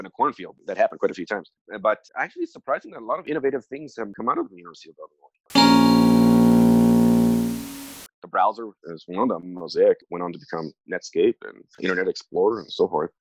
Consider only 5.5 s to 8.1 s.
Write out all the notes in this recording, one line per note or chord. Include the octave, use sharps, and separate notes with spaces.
A#1 C#4 A#4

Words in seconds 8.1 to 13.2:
the browser is one of them. Mosaic went on to become Netscape and Internet Explorer and so forth.